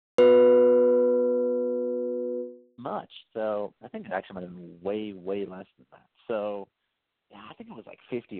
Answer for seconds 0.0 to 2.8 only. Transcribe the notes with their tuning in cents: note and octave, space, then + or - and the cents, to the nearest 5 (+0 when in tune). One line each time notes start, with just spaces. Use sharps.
B3 +5 F#4 -40 B4 +0